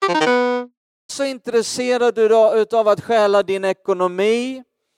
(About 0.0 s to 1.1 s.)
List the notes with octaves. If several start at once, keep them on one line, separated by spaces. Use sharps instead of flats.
G4
F3
D#4
D#3
B3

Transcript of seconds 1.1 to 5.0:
så intresserad utav att stjäla din ekonomi,